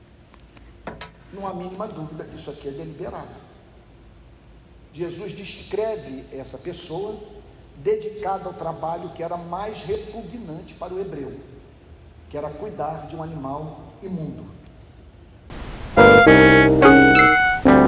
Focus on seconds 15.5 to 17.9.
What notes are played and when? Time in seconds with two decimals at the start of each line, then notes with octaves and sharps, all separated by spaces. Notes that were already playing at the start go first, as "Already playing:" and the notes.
15.97 G1 A#2 A3 A#4 B4 F5
16.27 C2 C#4 D#4 A#4
16.82 C#4 G#4 F#5
17.15 E6 C7
17.66 D2 G3 C4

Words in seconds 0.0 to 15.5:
Não há mínima dúvida que isso aqui é deliberado. Jesus descreve essa pessoa dedicada ao trabalho que era mais repugnante para o hebreu, que era cuidar de um animal imundo.